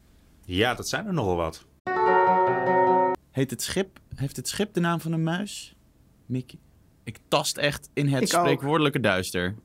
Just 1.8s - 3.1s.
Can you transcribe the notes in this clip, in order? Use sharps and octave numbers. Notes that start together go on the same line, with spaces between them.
F#4
A4
F#3 A#4
F#3
C3
F#3
F#3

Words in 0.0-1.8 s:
Ja, dat zijn er nogal wat.